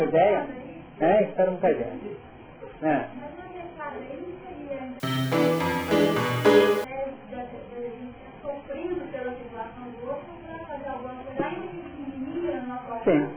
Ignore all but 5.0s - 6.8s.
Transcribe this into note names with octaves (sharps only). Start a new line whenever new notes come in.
C3
E3 B3 D4
F2
E3 G#3 D4
B2
G#3 D4 G#4 B4